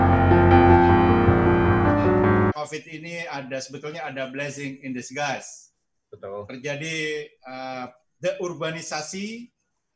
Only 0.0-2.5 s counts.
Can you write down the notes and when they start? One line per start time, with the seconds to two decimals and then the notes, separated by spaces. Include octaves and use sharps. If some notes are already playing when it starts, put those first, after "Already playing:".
Already playing: F#1 F2 F3
0.12 F#1
0.31 F3
0.51 F2
0.70 F3
0.89 G#2
1.09 A#3
1.28 A#1
1.46 F3
1.66 G#2
1.85 D4
2.05 F#3
2.24 G#2